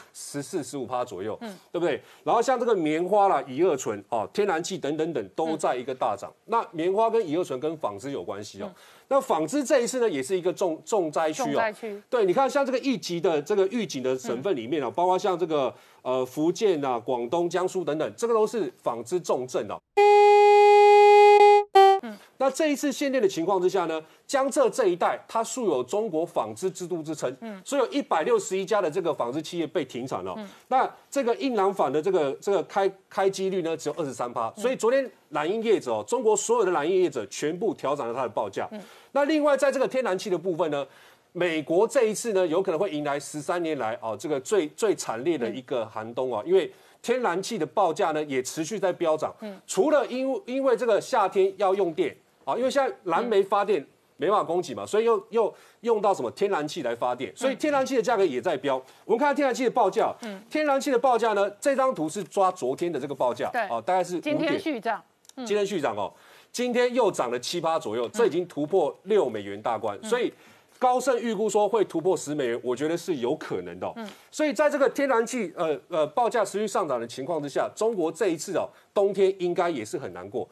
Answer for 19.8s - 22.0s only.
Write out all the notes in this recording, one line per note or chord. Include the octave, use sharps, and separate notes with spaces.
G#4
G#4
G4